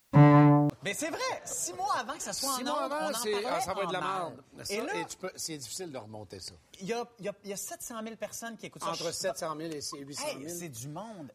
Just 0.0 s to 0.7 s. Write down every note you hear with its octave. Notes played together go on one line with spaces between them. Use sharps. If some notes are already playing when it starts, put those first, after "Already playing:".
D3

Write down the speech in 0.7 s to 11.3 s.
mais c'est vrai. Six mois avant que ça soit Six en mois ondes, on avant, en c'est, parlait ah, ça va être de la en merde. Et là, c'est difficile de remonter ça. il y a, y a- il y a 700 000 personnes qui écoutent ça. Entre Je- 700 000 et 800 000. Hey, c'est du monde.